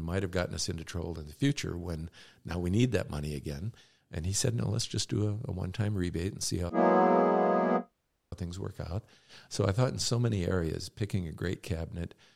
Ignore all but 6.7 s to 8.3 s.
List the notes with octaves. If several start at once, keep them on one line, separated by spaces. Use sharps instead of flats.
F#3 G#3 A#3 B3 E4 G#4